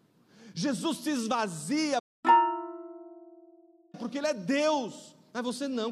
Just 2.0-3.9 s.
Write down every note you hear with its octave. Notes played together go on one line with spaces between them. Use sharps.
E4 F4 A#5